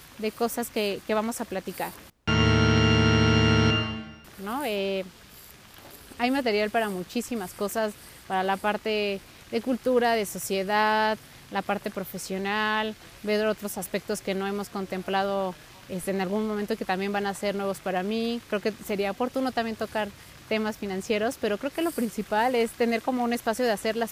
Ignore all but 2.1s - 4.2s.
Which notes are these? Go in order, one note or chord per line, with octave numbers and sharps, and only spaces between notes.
D#2 A2 F6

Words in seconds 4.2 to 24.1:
¿no? Eh, hay material para muchísimas cosas, para la parte de cultura, de sociedad, la parte profesional, ver otros aspectos que no hemos contemplado este, en algún momento que también van a ser nuevos para mí. Creo que sería oportuno también tocar temas financieros, pero creo que lo principal es tener como un espacio de hacer las